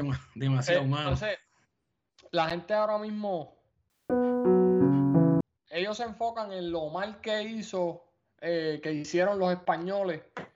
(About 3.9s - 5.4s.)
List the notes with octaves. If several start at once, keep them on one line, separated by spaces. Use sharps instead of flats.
B3
F#3
C#3
E3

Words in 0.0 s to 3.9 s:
demasiado eh, Entonces, la gente ahora mismo,